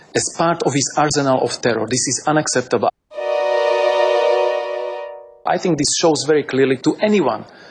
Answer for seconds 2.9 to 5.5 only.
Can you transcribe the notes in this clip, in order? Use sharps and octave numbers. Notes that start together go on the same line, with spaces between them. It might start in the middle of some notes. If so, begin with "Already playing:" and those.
F#4 A#4 B4 D5 D#5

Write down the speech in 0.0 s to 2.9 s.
as part of his arsenal of terror. This is unacceptable.